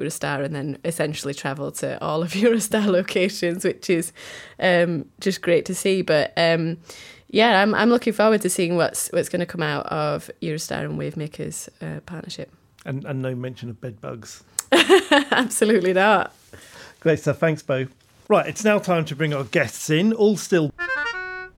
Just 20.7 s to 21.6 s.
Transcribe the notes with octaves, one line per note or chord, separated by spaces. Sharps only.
F4
C5
D4
A#4
F#4